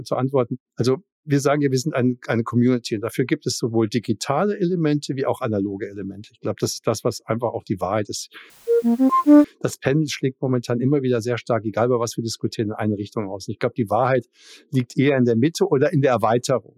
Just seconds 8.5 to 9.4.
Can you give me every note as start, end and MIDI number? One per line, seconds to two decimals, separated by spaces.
8.68 8.79 70
8.83 8.94 58
8.98 9.10 60
9.11 9.20 84
9.26 9.40 62